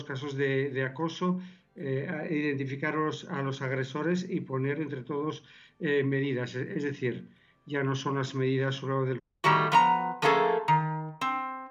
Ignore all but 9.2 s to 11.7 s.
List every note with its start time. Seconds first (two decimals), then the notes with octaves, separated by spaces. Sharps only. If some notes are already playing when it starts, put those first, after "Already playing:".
9.44 A2 D#3 G3 A3 F#4
9.72 F3 B3 A#5
10.22 F3 A3 A#3 C#4 G#4 A4
10.68 D#3
11.21 C4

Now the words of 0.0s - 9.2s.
casos de, acoso, eh, identificar a los agresores y poner entre todos eh, medidas. Es decir, ya no son las medidas solo del